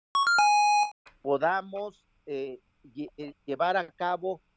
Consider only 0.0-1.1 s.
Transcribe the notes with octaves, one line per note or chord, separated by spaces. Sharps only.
C#6
F6
G#5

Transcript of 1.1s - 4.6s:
podamos eh, eh, llevar a cabo